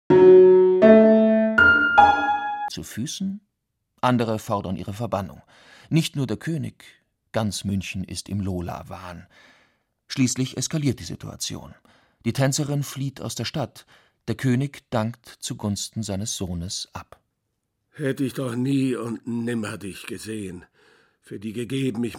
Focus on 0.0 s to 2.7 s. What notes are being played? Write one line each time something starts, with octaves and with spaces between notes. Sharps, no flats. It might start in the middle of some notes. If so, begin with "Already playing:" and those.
F#3
A3
F6
G#5